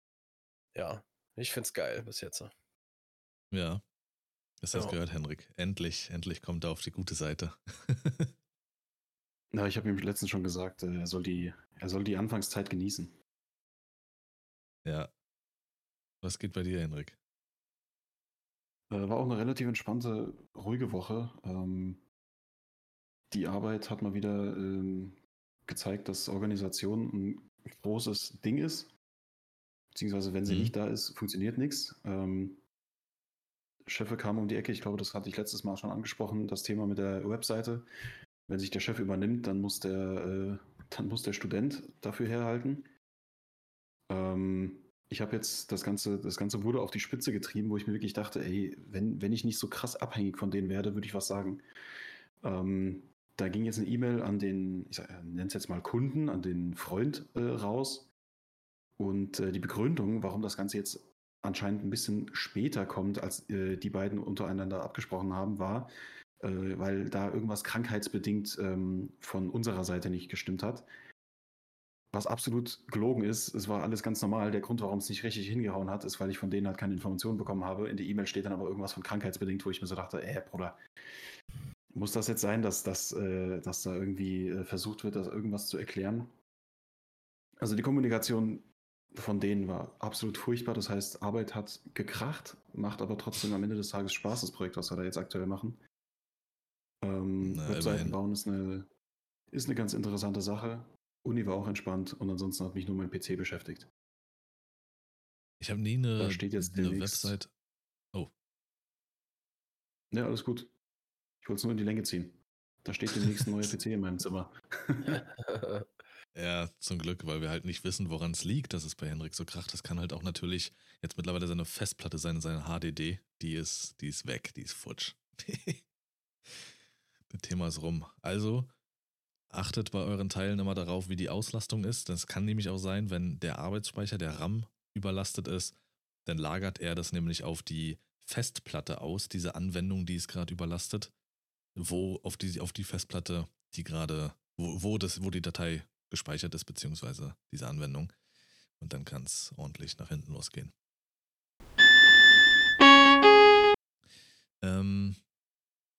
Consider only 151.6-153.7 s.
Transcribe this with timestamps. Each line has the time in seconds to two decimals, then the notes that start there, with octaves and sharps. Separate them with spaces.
151.79 A6
152.80 C#4 C#5
153.23 G#4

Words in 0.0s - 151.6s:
ja, ich find's geil bis jetzt. Ja. Das hast ja. gehört, Henrik. Endlich, endlich kommt er auf die gute Seite. Na, ich habe ihm letztens schon gesagt, äh, er soll die, er soll die Anfangszeit genießen. Ja, was geht bei dir, Henrik? Äh, war auch eine relativ entspannte, ruhige Woche. Ähm, die Arbeit hat mal wieder ähm, gezeigt, dass Organisation ein großes Ding ist. Beziehungsweise, wenn sie mhm. nicht da ist, funktioniert nichts. Ähm, Chefe kamen um die Ecke, ich glaube, das hatte ich letztes Mal schon angesprochen, das Thema mit der Webseite. Wenn sich der Chef übernimmt, dann muss der, äh, dann muss der Student dafür herhalten. Ähm, ich habe jetzt das Ganze, das Ganze wurde auf die Spitze getrieben, wo ich mir wirklich dachte, ey, wenn, wenn ich nicht so krass abhängig von denen werde, würde ich was sagen. Ähm, da ging jetzt eine E-Mail an den, ich nenne es jetzt mal Kunden, an den Freund äh, raus. Und äh, die Begründung, warum das Ganze jetzt anscheinend ein bisschen später kommt, als äh, die beiden untereinander abgesprochen haben, war, äh, weil da irgendwas krankheitsbedingt ähm, von unserer Seite nicht gestimmt hat was absolut gelogen ist. Es war alles ganz normal. Der Grund, warum es nicht richtig hingehauen hat, ist, weil ich von denen halt keine Informationen bekommen habe. In der E-Mail steht dann aber irgendwas von krankheitsbedingt, wo ich mir so dachte, ey, Bruder, muss das jetzt sein, dass, dass, äh, dass da irgendwie äh, versucht wird, das irgendwas zu erklären? Also die Kommunikation von denen war absolut furchtbar. Das heißt, Arbeit hat gekracht, macht aber trotzdem am Ende des Tages Spaß, das Projekt, was wir da jetzt aktuell machen. Ähm, Na, Webseiten bauen ist eine, ist eine ganz interessante Sache. Uni war auch entspannt und ansonsten hat mich nur mein PC beschäftigt. Ich habe nie eine, da steht jetzt eine Website. Oh. Ja, alles gut. Ich wollte es nur in die Länge ziehen. Da steht demnächst ein neuer PC in meinem Zimmer. ja, zum Glück, weil wir halt nicht wissen, woran es liegt, dass es bei Henrik so kracht. Das kann halt auch natürlich jetzt mittlerweile seine Festplatte sein, seine HDD. Die ist, die ist weg, die ist futsch. Thema ist rum. Also, Achtet bei euren Teilen immer darauf, wie die Auslastung ist. Das kann nämlich auch sein, wenn der Arbeitsspeicher, der RAM, überlastet ist, dann lagert er das nämlich auf die Festplatte aus, diese Anwendung, die es gerade überlastet, wo auf die, auf die Festplatte, die gerade, wo, wo, wo die Datei gespeichert ist, beziehungsweise diese Anwendung. Und dann kann es ordentlich nach hinten losgehen.